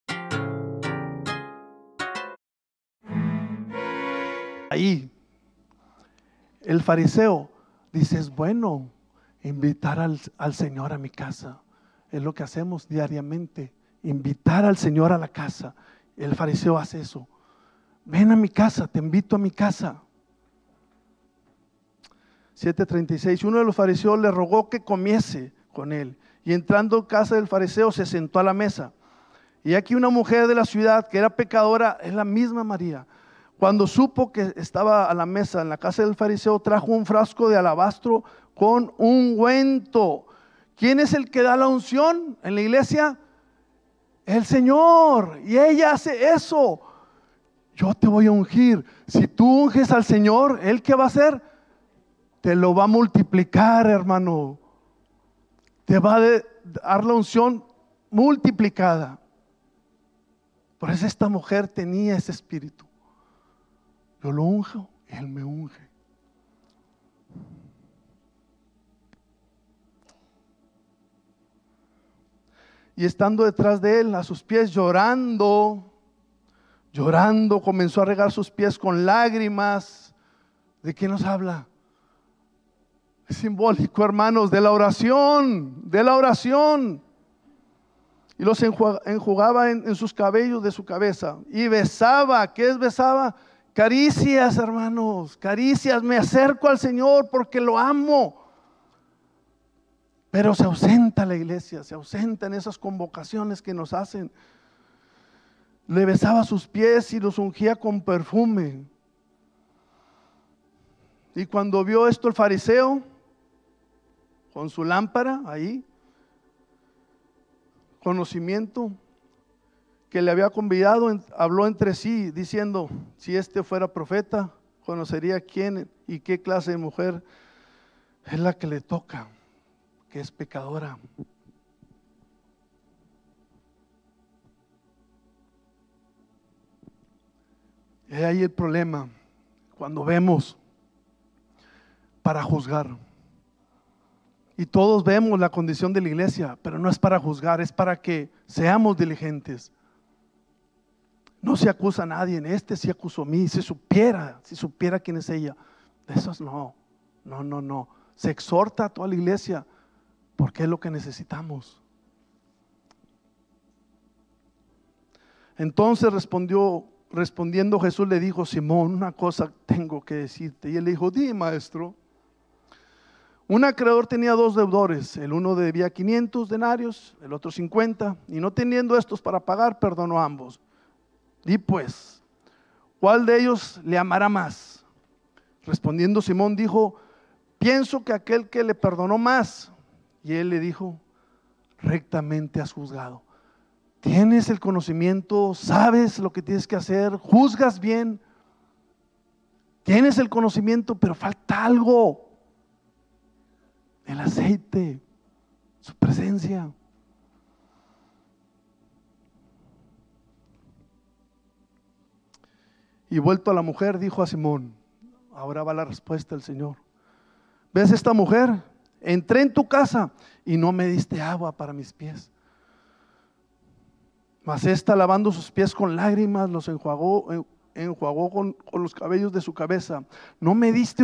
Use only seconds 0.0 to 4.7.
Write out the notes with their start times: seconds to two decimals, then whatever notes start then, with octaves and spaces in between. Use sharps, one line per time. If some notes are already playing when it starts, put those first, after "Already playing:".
0.08 F3 F4 G4 F5 C6
0.31 A2 C#3 F4 F5
0.83 E2 C#3 G4 A#4 D5
1.26 F4 G#4 D#5 G#5 C6
1.99 F4 F#4 C#5 D#5
2.15 B4 C5 A5 C6
3.06 A2 E3 G#3 A3
3.70 C#4 F4 A#4 B4 C#5